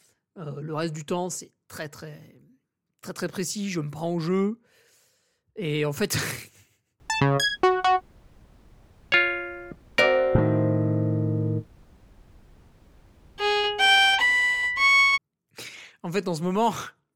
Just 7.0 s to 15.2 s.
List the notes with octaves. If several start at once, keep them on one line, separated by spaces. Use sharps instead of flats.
A5
C#3
G#6
F#4
F#4
F4 C#5
C4 F#4 A#4 D5
A2 D#3
G#4
G5
B5
C#6